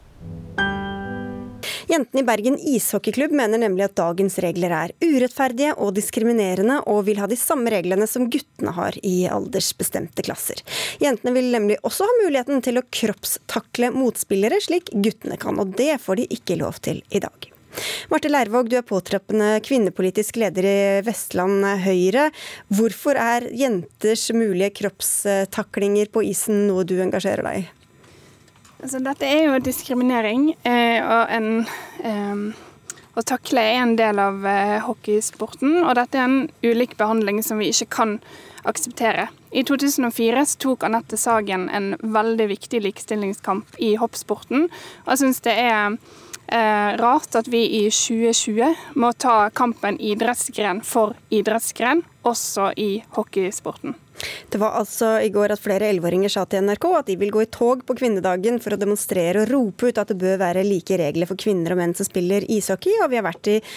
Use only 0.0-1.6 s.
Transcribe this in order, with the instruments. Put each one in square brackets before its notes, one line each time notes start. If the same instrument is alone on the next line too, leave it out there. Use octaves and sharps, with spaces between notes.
[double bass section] B1 E2 G2
[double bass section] F1 D2 [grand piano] G3 G6
[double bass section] G#2 B3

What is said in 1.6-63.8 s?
Jentene i Bergen ishockeyklubb mener nemlig at dagens regler er urettferdige og diskriminerende, og vil ha de samme reglene som guttene har i aldersbestemte klasser. Jentene vil nemlig også ha muligheten til å kroppstakle motspillere, slik guttene kan, og det får de ikke lov til i dag. Marte Leirvåg, du er påtrappende kvinnepolitisk leder i Vestland Høyre. Hvorfor er jenters mulige kroppstaklinger på isen noe du engasjerer deg i? Altså, dette er jo diskriminering, eh, og en eh, Å takle er en del av eh, hockeysporten, og dette er en ulik behandling som vi ikke kan akseptere. I 2004 så tok Anette Sagen en veldig viktig likestillingskamp i hoppsporten, og jeg syns det er eh, rart at vi i 2020 må ta kampen idrettsgren for idrettsgren, også i hockeysporten. Det var altså i går at flere elleveåringer sa til NRK at de vil gå i tog på kvinnedagen for å demonstrere og rope ut at det bør være like regler for kvinner og menn som spiller ishockey. Og vi har vært i